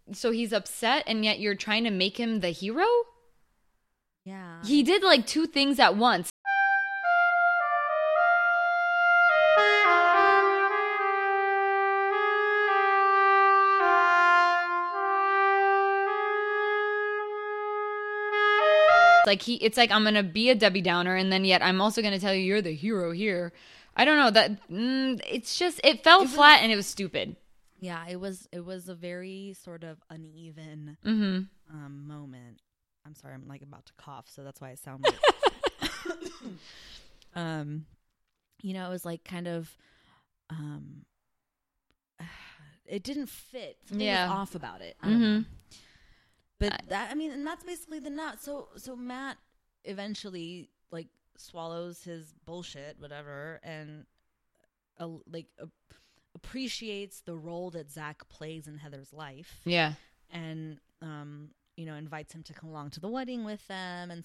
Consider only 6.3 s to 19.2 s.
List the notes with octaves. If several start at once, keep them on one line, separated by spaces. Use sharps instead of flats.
G5
F5
F5
D5
D#5
F5
D#5
G#4
F4
G4
G4
G#4
G4
G#4
G4
F4
G4
G#4
G#4
G#4
D#5
F5